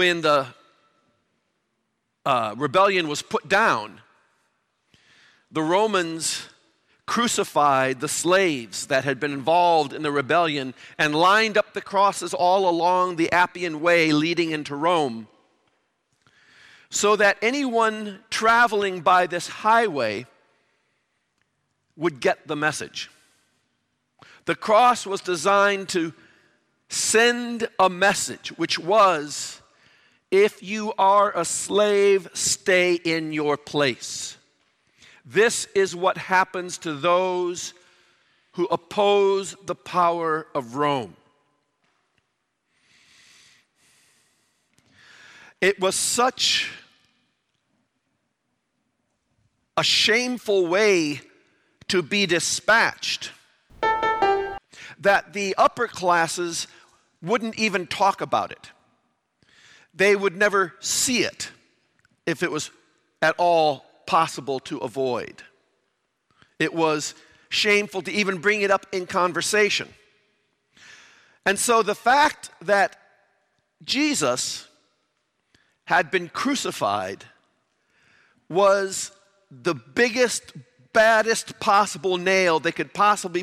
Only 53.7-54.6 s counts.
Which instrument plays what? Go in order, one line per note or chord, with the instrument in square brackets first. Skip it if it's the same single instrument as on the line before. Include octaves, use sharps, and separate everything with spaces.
[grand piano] A4
A4
G4